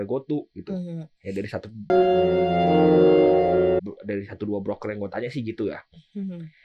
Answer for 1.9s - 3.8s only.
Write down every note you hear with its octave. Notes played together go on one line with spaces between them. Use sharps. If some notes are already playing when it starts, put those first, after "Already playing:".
Already playing: F#3 F5
F2
F2
D#3
F#3
F2
F#3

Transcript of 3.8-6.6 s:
dari satu dua broker yang gua tanya sih gitu ya. mhm,